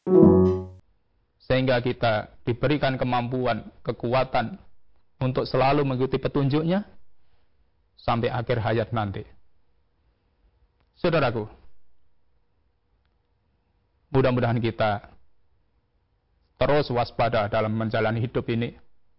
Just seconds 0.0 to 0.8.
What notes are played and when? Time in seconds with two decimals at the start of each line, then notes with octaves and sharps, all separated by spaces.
0.07 F#3
0.15 E3
0.22 F#2